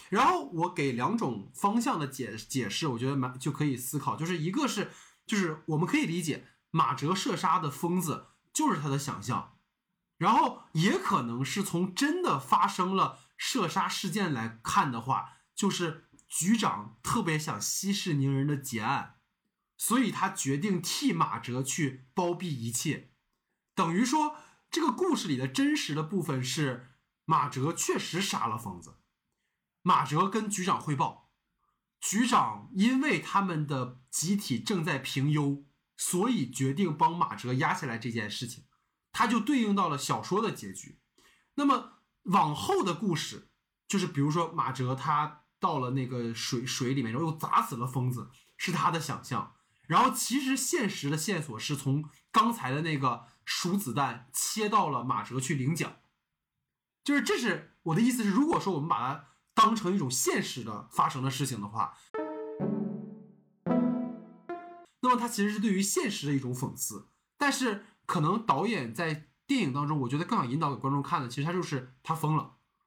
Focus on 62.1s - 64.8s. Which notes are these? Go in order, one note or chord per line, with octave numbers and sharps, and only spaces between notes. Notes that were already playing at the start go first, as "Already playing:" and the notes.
D#4 A4
D3 F#3 G3 A3
F3 A3 B3 E4
F4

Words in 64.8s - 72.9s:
那么它其实是对于现实的一种讽刺。但是可能导演在电影当中，我觉得更想引导给观众看的，其实他就是他疯了，